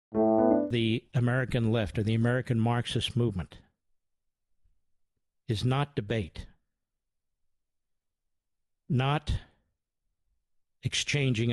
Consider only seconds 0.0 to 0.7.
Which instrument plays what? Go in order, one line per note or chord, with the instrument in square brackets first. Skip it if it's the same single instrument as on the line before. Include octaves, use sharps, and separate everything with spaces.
[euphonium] A2 [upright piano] A3
[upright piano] B3
D4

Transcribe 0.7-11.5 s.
the American left or the American Marxist movement is not debate, not exchanging